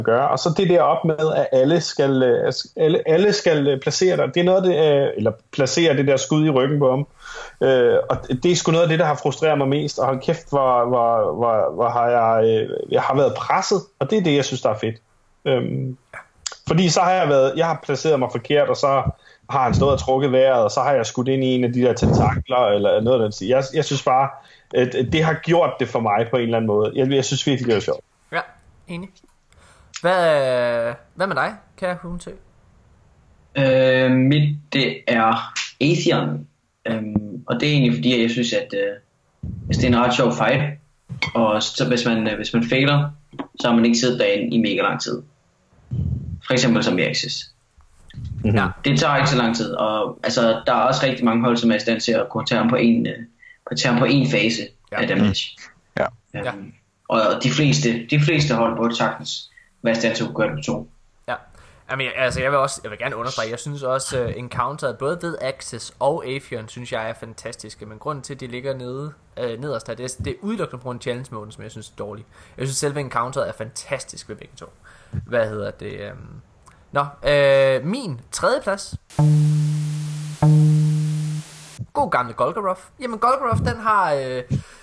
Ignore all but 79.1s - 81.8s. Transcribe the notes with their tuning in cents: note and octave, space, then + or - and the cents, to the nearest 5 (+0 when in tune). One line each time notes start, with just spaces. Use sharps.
D3 +45
D#3 -30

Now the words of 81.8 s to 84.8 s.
god gamle Golgoroth. Jamen Golgoroth, den har, øh,